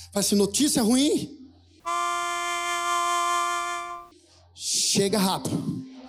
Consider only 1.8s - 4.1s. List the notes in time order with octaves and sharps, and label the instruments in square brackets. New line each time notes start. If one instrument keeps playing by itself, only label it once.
[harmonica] F4 D6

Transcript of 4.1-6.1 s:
chega rápido.